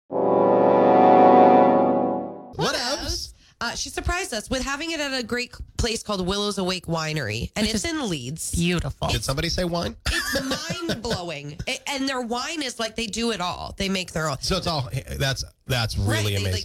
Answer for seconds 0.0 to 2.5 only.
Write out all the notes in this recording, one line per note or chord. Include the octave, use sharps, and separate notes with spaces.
F2 B2 E3 G3 B3 C#4